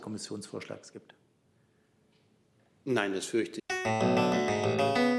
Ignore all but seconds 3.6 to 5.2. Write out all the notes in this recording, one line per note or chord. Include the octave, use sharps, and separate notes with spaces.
F#4
A2
B1
D3
D2
G#2
A1
C#3
B3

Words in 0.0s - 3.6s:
Kommissionsvorschlags gibt? Nein, das fürchte